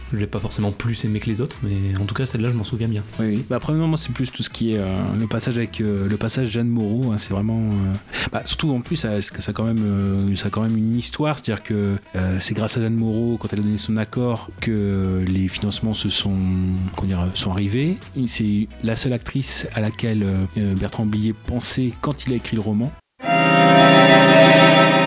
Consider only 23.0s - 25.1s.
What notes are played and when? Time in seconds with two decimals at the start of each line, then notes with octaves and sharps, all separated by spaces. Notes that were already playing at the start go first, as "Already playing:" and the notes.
23.25 C#3 E3 G3 C4 D#4 F5
23.76 E5
24.29 E5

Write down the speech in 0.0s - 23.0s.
je l'ai pas forcément plus aimé que les autres, mais en tout cas, celle-là, je m'en souviens bien. Oui, oui. Bah, après, non, moi, c'est plus tout ce qui est euh, le passage avec euh, le passage Jeanne Moreau. hein, c'est vraiment. euh, bah, surtout en plus, ça, ça, a quand même, euh, ça a quand même une histoire. C'est-à-dire que euh, c'est grâce à Jeanne Moreau, quand elle a donné son accord, que les financements se comment dire, sont arrivés. C'est la seule actrice à laquelle euh, Bertrand Blier pensait quand il a écrit le roman.